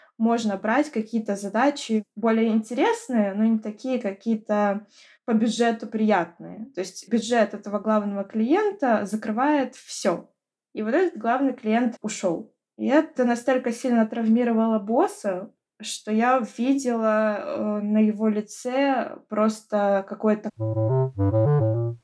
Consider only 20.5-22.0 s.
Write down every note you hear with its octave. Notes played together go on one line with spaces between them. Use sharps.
A2
A2
C3
G2
A2
D3
A2
A#2